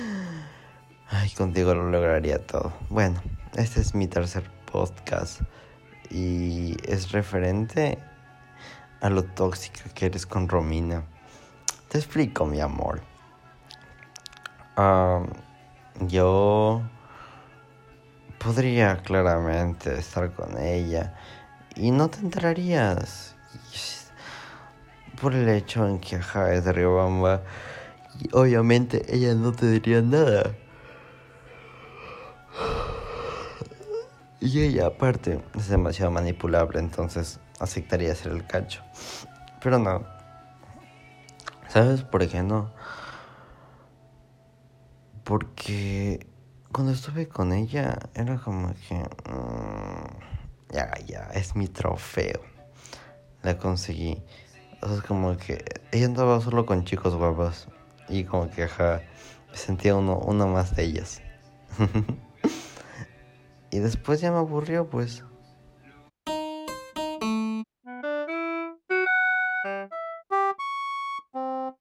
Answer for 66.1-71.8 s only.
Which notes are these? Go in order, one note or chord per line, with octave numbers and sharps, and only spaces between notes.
D#4
C5
D#4
A3
B3
D4
E4
F#4
F#5
G3
E5
G4
C#6
C4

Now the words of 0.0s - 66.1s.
Ay, contigo lo lograría todo. Bueno, este es mi tercer podcast y es referente a lo tóxica que eres con Romina. Te explico, mi amor. Um, yo podría claramente estar con ella y no te enterarías por el hecho en que ajá, es de Riobamba y obviamente ella no te diría nada. Y ella aparte es demasiado manipulable, entonces aceptaría ser el cacho. Pero no. ¿Sabes por qué no? Porque cuando estuve con ella era como que... Mmm, ya, ya, es mi trofeo. La conseguí. O sea, es como que ella andaba solo con chicos guapos. Y como que, ajá, sentía uno, uno más de ellas. Y después ya me aburrió, pues.